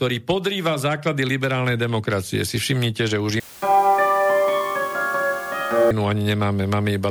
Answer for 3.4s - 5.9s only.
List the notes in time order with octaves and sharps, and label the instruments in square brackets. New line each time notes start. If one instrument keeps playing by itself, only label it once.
[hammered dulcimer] G3
D5
C6
C#6
C#5
F5
C#5
D#5
A#2